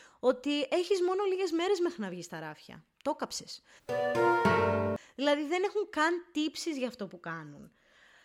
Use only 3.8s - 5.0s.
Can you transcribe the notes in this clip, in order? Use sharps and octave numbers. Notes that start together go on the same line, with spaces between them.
B3 D5
F4 A#4
G2 A3